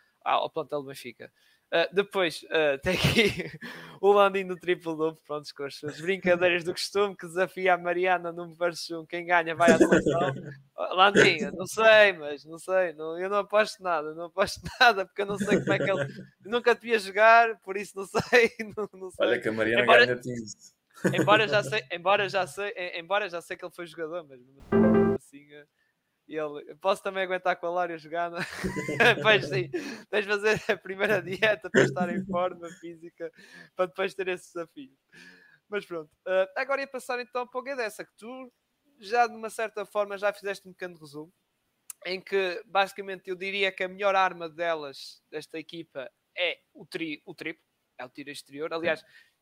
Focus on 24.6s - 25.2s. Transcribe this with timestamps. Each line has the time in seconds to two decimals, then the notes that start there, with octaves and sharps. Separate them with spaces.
24.72 A2 F3 A3 G4
24.83 C5
24.94 G4